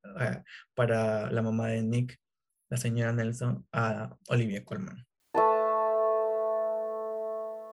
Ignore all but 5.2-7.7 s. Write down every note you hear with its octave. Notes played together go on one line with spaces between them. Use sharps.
A3 B4 A5